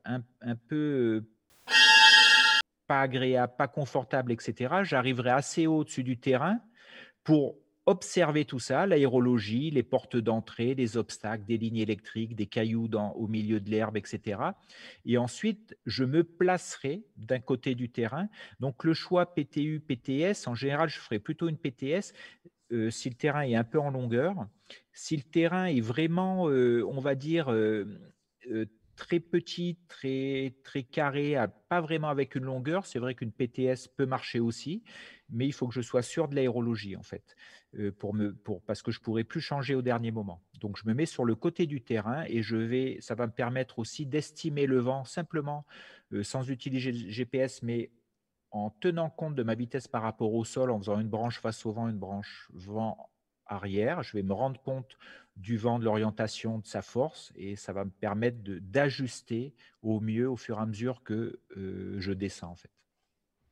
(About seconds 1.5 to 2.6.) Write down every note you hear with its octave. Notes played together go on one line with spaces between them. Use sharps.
A5 F6 G6 G#6 A#6